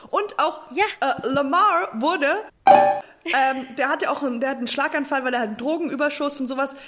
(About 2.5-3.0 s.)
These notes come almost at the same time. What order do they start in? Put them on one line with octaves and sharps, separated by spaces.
G5 D5 G#5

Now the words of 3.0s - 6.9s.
ähm, der hatte auch einen, der hat einen Schlaganfall, weil er einen Drogenüberschuss und sowas